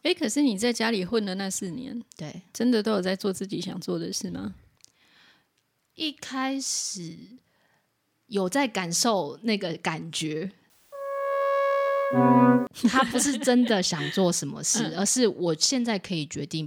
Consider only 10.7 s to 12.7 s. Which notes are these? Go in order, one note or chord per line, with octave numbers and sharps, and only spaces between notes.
C#5
C3 B3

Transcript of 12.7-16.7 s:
他不是真的想做什么事，而是我现在可以决定。